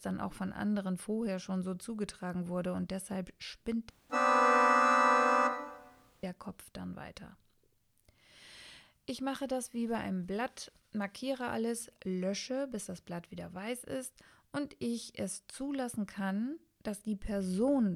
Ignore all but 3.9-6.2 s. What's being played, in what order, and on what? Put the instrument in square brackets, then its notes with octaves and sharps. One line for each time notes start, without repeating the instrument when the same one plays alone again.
[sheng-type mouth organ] B3 C4 D4 B4 E6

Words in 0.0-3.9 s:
dann auch von anderen vorher schon so zugetragen wurde und deshalb spinnt